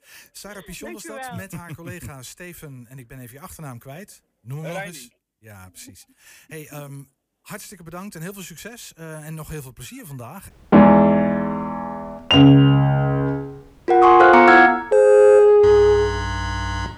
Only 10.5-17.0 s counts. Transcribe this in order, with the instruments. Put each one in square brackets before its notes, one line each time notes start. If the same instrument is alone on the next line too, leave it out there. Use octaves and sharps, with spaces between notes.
[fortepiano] E2 G#2
[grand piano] C#2 F7
[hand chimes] F4 A#4 F#5
G#5 C6 C#6 D#6
F4 A4 C5 F5 F6 F#6
B3 F5 A#5 D6 C#7
E4 F5 F#5 E6 F6 G#6
[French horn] G#4 [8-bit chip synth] C5
[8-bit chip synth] B1 G2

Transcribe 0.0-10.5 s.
Sarah Pichon was dat Dankjewel. met haar collega Steven, en ik ben even je achternaam kwijt. Noem hem nog eens. Ja, precies. Hey, ehm, hartstikke bedankt en heel veel succes. eh, en nog heel veel plezier vandaag.